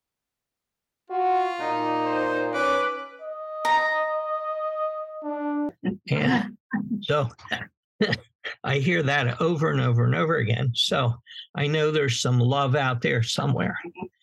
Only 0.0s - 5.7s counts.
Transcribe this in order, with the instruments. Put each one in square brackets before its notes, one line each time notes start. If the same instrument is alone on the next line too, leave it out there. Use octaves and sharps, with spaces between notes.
[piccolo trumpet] F4 [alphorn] F#4
[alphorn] A#2 [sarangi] D#4
[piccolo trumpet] C5
[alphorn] C#4 [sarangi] B4 [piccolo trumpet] D6
[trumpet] D#5
[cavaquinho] A#5
[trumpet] D4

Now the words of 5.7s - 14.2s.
and so I hear that over and over and over again. So I know there's some love out there somewhere.